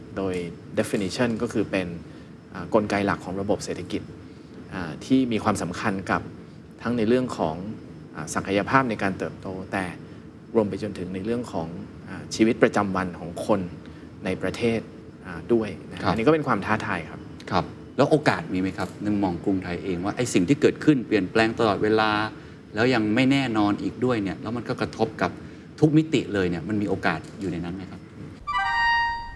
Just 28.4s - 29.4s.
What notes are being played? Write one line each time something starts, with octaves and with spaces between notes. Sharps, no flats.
D6
B5
G5
A#5